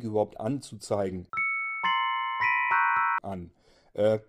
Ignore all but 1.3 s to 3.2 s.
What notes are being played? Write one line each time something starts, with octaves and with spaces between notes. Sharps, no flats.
E6 C#7
A#5 C6 A6 C7 F#7
B5 A#6 B6 D7 D#7
A#5 C#6 E6 F#6 G6 B6
E6